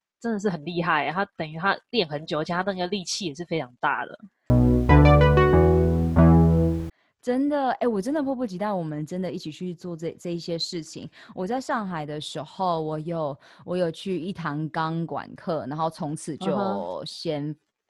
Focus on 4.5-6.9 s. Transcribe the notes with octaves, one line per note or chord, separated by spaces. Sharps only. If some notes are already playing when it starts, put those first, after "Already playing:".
Already playing: B1 B2
D2 D3 B4
D5
B4
F#4
E2 E3
E2 E3